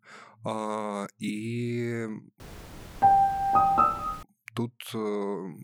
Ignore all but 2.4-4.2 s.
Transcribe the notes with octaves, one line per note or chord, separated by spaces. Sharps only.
G5
G5 D#6
D#6 E6